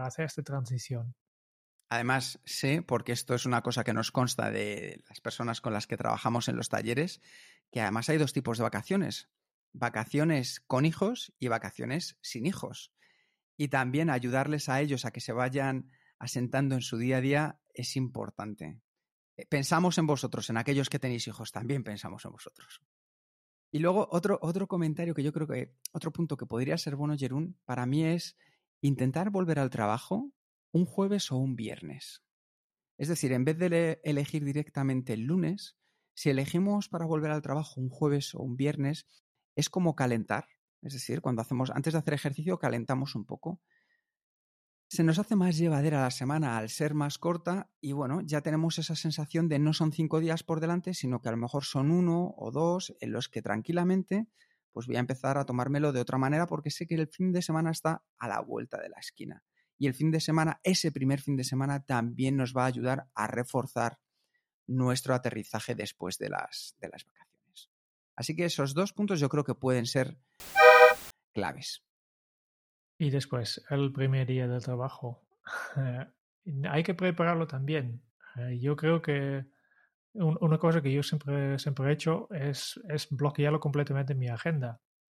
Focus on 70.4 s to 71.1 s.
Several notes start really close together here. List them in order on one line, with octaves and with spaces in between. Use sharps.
G5 D#5 B4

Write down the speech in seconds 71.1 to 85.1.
claves. Y después, el primer día del trabajo. hay que prepararlo también. Eh, yo creo que una cosa que yo siempre, siempre he hecho es, es bloquearlo completamente en mi agenda.